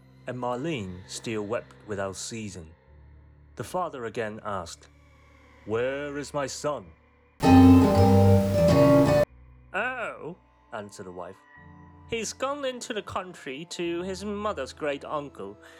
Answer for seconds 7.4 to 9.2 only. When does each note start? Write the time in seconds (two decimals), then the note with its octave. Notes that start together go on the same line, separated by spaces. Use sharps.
7.42 F#2 F3 C4 A4 D#5 A5
7.81 G3 G#3
7.95 G2 A#4
8.54 E2 D5
8.68 A#2 C#3 E3 F3 C#4 E4
9.06 D3 D5 F#5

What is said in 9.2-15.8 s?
Oh, answered the wife. He's gone into the country to his mother's great uncle.